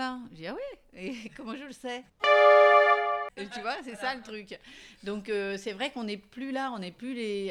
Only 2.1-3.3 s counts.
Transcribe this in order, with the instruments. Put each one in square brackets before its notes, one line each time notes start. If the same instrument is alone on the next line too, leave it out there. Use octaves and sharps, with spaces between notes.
[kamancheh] G#4 F5 [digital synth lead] D5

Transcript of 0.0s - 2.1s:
là. Je dis, ah oui comment je le sais?